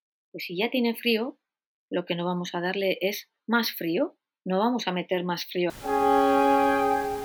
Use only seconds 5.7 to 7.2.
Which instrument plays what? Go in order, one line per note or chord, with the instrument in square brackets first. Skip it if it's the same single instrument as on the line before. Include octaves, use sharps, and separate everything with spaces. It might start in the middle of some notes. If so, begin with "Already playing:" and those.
[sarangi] C#4 [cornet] G#4 [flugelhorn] G5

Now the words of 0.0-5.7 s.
Pues si ya tiene frío, lo que no vamos a darle es más frío, no vamos a meter más frío